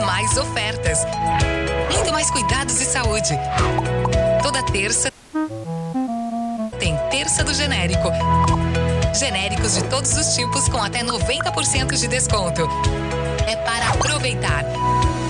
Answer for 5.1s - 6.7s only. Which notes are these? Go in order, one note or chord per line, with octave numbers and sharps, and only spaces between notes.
D#4
A2
E3
C4
A#3
A#3
A3